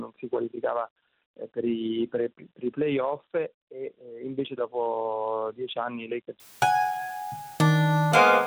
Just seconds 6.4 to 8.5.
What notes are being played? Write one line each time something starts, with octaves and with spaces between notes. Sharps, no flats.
F#5 G#5 F#6
D#3 D4
G#3 A#3 B3 C5 F5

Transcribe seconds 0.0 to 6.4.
non si qualificava eh, per, i, per, per, i, playoff e eh, invece dopo dieci anni i Lakers